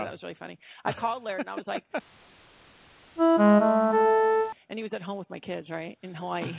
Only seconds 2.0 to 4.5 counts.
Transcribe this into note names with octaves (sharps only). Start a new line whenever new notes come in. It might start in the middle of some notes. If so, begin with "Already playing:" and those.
E4
G#3
A3
A4